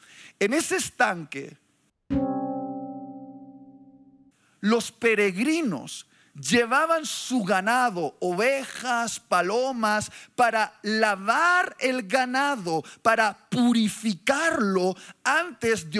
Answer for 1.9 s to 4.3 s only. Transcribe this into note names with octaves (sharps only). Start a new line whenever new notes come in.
G3 C4 C#4